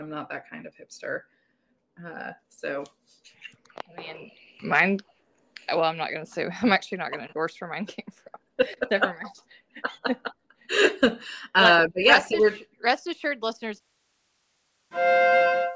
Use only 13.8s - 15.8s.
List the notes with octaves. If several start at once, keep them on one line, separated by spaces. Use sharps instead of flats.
C5 F5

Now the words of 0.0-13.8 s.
I'm not that kind of hipster. Uh, so I mean, mine. Well, I'm not gonna say. I'm actually not gonna endorse where mine came from. Never mind. uh, but yeah, rest, so assured, rest assured, listeners,